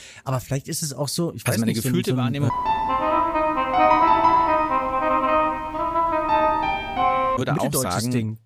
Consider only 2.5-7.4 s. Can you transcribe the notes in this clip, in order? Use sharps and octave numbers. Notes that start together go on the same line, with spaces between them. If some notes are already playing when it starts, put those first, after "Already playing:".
Already playing: B5
A5
C4
D#4
E4
D#4
C4
F#5
D#4
B5
E4
A5
E4 B5
D#4
C4
C4
D#4
C4
C4
D#4
D#4
E4
E4
D#4
D#4 A5
G5
C4 F#5